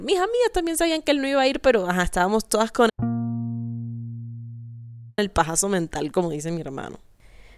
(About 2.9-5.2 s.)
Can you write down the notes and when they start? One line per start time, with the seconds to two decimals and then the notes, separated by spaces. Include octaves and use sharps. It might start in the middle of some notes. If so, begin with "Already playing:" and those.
2.99 A#2 A#3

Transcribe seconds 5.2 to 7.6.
el pajazo mental, como dice mi hermano.